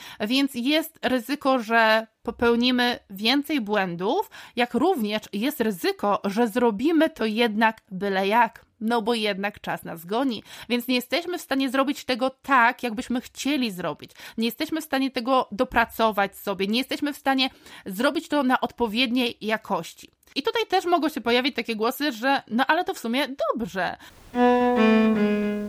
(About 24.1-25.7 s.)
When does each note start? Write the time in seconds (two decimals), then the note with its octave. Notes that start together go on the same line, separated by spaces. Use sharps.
24.35 B3
24.76 A3
25.16 G#3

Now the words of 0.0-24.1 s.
Więc jest ryzyko, że popełnimy więcej błędów, jak również jest ryzyko, że zrobimy to jednak byle jak. No bo jednak czas nas goni, więc nie jesteśmy w stanie zrobić tego tak, jakbyśmy chcieli zrobić. Nie jesteśmy w stanie tego dopracować sobie, nie jesteśmy w stanie zrobić to na odpowiedniej jakości. I tutaj też mogą się pojawić takie głosy, że no ale to w sumie dobrze.